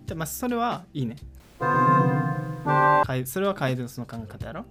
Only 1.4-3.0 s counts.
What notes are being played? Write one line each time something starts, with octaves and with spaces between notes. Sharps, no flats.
B2 D3 B3 F4 C5
C3 D#3
D3 F3
C3 D#3
B2 D3 D4 G4 C5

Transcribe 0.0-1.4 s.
でまあそれはいいね。